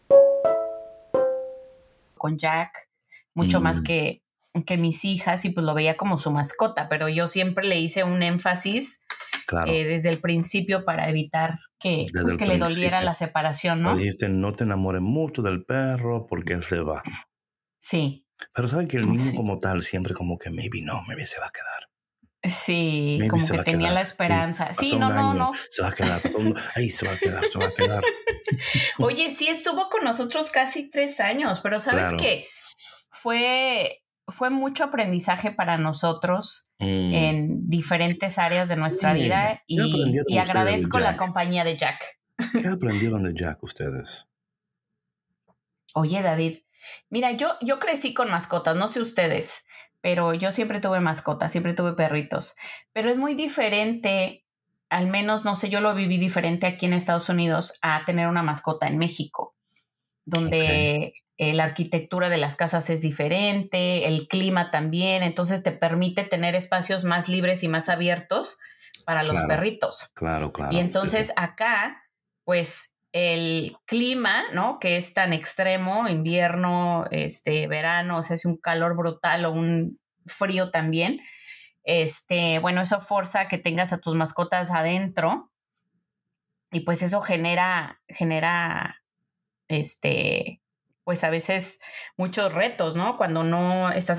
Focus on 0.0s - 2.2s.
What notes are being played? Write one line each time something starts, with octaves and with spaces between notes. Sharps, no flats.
C#5
E5
C5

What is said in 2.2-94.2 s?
con Jack, mucho más mm. que, que mis hijas y pues lo veía como su mascota, pero yo siempre le hice un énfasis eh, desde el principio para evitar que, pues, que le doliera la separación, ¿no? dijiste, no te enamores mucho del perro porque él se va. Sí. Pero sabe que el niño como tal siempre como que maybe no, maybe se va a quedar. Sí, como que tenía la esperanza. Sí, no, no, no. Se va a quedar, ahí se va a quedar, se va a quedar. Oye, sí estuvo con nosotros casi tres años, pero sabes que fue, fue mucho aprendizaje para nosotros mm. en diferentes áreas de nuestra vida y, y agradezco la compañía de Jack. ¿Qué aprendieron de Jack ustedes? Oye, David, mira, yo, yo crecí con mascotas, no sé ustedes, pero yo siempre tuve mascotas, siempre tuve perritos. Pero es muy diferente, al menos no sé, yo lo viví diferente aquí en Estados Unidos a tener una mascota en México, donde eh, la arquitectura de las casas es diferente, el clima también, entonces te permite tener espacios más libres y más abiertos para los perritos. Claro, claro. Y entonces acá, pues el clima, ¿no? Que es tan extremo, invierno, este, verano, o sea, es un calor brutal o un frío también. Este, bueno, eso forza que tengas a tus mascotas adentro y pues eso genera, genera, este, pues a veces muchos retos, ¿no? Cuando no estás